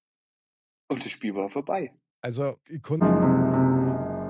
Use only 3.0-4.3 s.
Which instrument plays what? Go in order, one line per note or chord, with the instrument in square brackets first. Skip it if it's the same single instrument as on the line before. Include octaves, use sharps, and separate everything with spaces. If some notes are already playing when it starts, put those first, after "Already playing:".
Already playing: [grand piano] F#1 F#2 F3 G#3 D#4
[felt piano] C3
C3